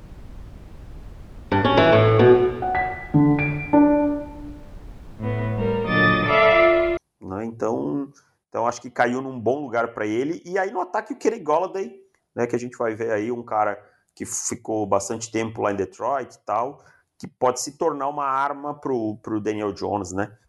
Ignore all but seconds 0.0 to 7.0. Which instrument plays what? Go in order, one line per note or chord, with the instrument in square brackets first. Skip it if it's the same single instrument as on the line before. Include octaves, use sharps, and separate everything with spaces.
[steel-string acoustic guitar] G2
C#4
E3
A2
B2
[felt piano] F#5
B6
D3
D7
D4
[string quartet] A2 B3
G3 A#4
A#2 D3 F#3 D#5 D6 A6
A4 D5 E5 F5 B5 D6
F4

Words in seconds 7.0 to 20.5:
né? Então, então acho que caiu num bom lugar para ele. E aí no ataque o Kenny Golladay, né, que a gente vai ver aí um cara que ficou bastante tempo lá em Detroit e tal, que pode se tornar uma arma pro, pro Daniel Jones, né?